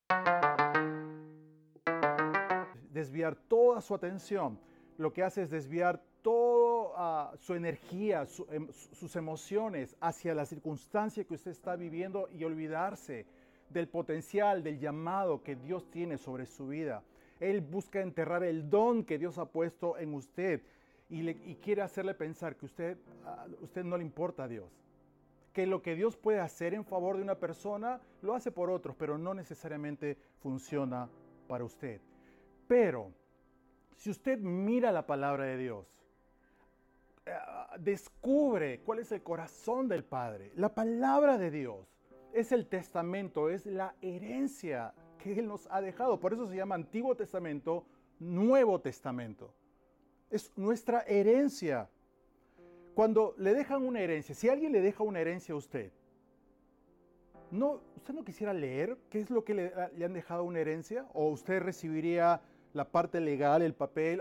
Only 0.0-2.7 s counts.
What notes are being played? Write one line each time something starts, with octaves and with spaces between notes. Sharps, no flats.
F#3 F#4
F3 F4
D3 D4
D3 D4
D#3 D#4
E3 E4
D3 D4
D#3 D#4
G3 G4
F#3 F#4